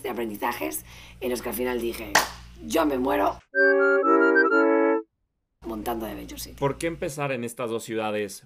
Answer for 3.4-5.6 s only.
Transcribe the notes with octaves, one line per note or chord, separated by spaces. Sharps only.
C#4 G4 C#5 G6
F6
C#4 E4 G4 A#4 E6
F6
G6
E6
C#4 E4 A4 F6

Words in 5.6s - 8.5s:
montando de Venture City. ¿Por qué empezar en estas dos ciudades,